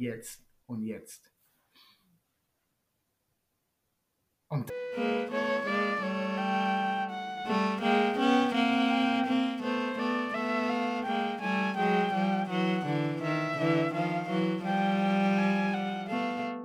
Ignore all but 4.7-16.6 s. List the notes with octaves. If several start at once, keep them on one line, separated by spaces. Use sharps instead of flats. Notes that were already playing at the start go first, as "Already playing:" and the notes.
Already playing: B4
G#3 A#3
A3 B3 C#5
G#3 A#3 D5
G3 A3 C#5
G5
F#5
G3 A3
G#3 A#3 G5
B3 C#4 G5
A#3 C4 F#5
G5
A#3 C4
A3 B3 C5
A3 B3 D5
A3 B3 E5
F5
G#3 A#3 G5
G3 A3 G#5
F#3 G#3 G5
F3 G3
E3 F#3 F#5
D3 E3
D#3 E5
D3 E3
D#3 F3 F5
E3 F#3
F3 G3 G5
G5
G#5
F#5
A3 B3 F5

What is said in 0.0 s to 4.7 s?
jetzt und jetzt. Und